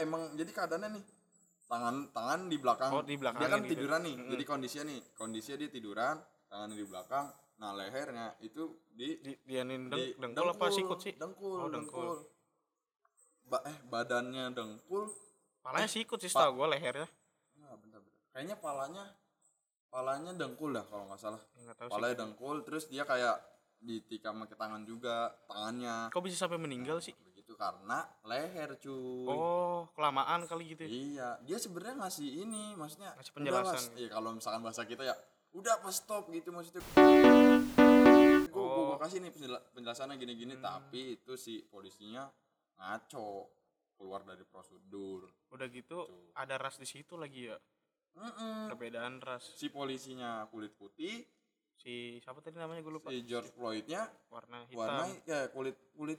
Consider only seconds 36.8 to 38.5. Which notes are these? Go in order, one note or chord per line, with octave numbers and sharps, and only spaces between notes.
D4 F#4
B3 D4
B3 D4
D4 F#4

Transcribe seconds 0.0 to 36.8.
emang jadi keadaannya nih tangan tangan di belakang. Oh, di belakang dia kan gitu. tiduran nih jadi kondisinya nih kondisinya dia tiduran tangannya di belakang nah lehernya itu di di, nih deng, di dengkul apa sikut sih? dengkul Oh, dengkul. dengkul. Ba- eh badannya dengkul. Palanya sikut sih tau gue lehernya. Nah bentar bentar. Kayaknya palanya palanya dengkul dah kalau nggak salah. Ya, nggak tahu sih. Palanya dengkul terus dia kayak ditikam pakai tangan juga tangannya. Kok bisa sampai meninggal sih? begitu karena leher cuy. Oh kelamaan kali gitu ya? Iya, dia sebenarnya ngasih ini, maksudnya Ngasih penjelasan gitu. Iya, kalau misalkan bahasa kita ya udah apa stop gitu maksudnya.